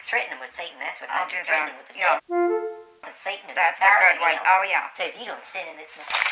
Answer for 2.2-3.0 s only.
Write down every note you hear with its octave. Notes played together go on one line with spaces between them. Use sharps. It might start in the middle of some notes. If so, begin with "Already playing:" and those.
F4
A4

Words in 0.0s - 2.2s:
Threatening with Satan. That's what I'll do. Threatening with the yeah.